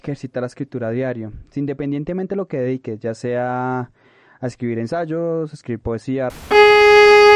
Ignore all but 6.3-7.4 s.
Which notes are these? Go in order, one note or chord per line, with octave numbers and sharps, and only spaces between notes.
G#4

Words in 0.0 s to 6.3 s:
ejercitar la escritura diario. independientemente de lo que dediques, ya sea a escribir ensayos, escribir poesía,